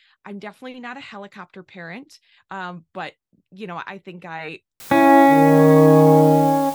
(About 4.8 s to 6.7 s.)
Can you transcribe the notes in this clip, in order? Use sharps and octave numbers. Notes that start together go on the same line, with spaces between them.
C#4 E4
D#3